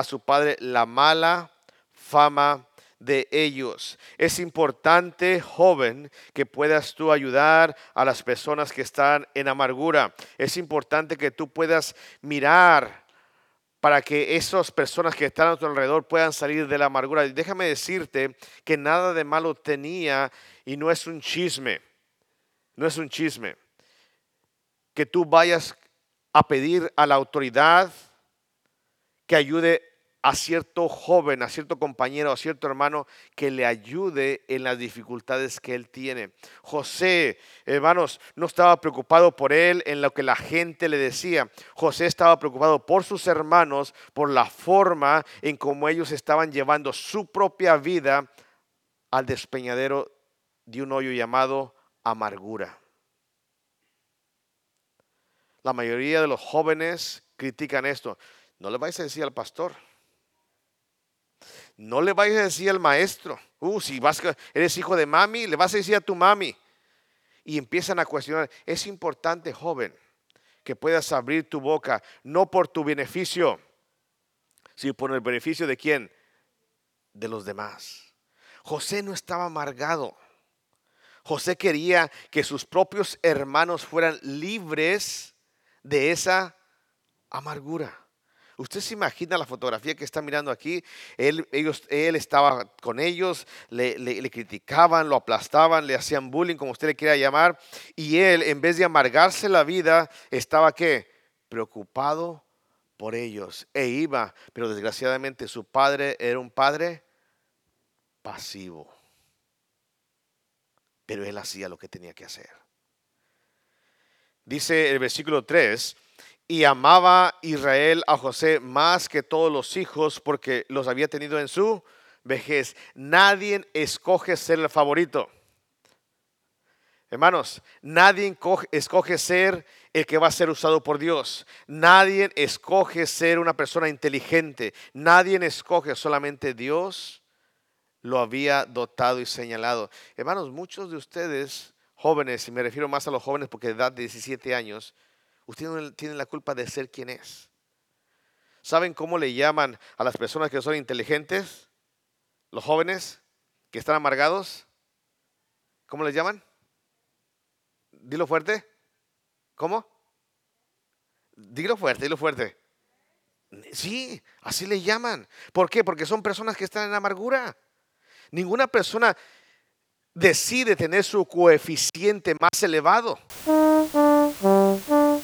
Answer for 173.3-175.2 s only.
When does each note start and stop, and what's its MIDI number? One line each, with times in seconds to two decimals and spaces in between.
173.47 173.82 63
173.95 174.28 62
174.43 174.74 55
174.90 175.15 62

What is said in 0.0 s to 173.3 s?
su padre la mala fama de ellos. Es importante, joven, que puedas tú ayudar a las personas que están en amargura. Es importante que tú puedas mirar para que esas personas que están a tu alrededor puedan salir de la amargura. Y déjame decirte que nada de malo tenía y no es un chisme. No es un chisme. Que tú vayas a pedir a la autoridad que ayude a cierto joven, a cierto compañero, a cierto hermano que le ayude en las dificultades que él tiene. José, hermanos, no estaba preocupado por él en lo que la gente le decía. José estaba preocupado por sus hermanos, por la forma en cómo ellos estaban llevando su propia vida al despeñadero de un hoyo llamado amargura. La mayoría de los jóvenes critican esto. No le vais a decir al pastor no le vayas a decir al maestro, uh, si vas, eres hijo de mami, le vas a decir a tu mami. Y empiezan a cuestionar, es importante, joven, que puedas abrir tu boca, no por tu beneficio, sino por el beneficio de quién? De los demás. José no estaba amargado. José quería que sus propios hermanos fueran libres de esa amargura. Usted se imagina la fotografía que está mirando aquí. Él, ellos, él estaba con ellos, le, criticaban, lo aplastaban, le hacían bullying, como usted le quiera llamar. Y él, en vez de amargarse la vida, estaba qué? Preocupado por ellos. E iba, pero desgraciadamente su padre era un padre pasivo. Pero él hacía lo que tenía que hacer. Dice el versículo 3 y amaba Israel a José más que todos los hijos porque los había tenido en su vejez. Nadie escoge ser el favorito. Hermanos, nadie escoge ser el que va a ser usado por Dios. Nadie escoge ser una persona inteligente. Nadie escoge, solamente Dios lo había dotado y señalado. Hermanos, muchos de ustedes, jóvenes, y me refiero más a los jóvenes porque de edad de 17 años, Usted no tiene la culpa de ser quien es. ¿Saben cómo le llaman a las personas que son inteligentes? Los jóvenes que están amargados. ¿Cómo les llaman? Dilo fuerte. ¿Cómo? Dilo fuerte, dilo fuerte. Sí, así le llaman. ¿Por qué? Porque son personas que están en amargura. Ninguna persona decide tener su coeficiente más elevado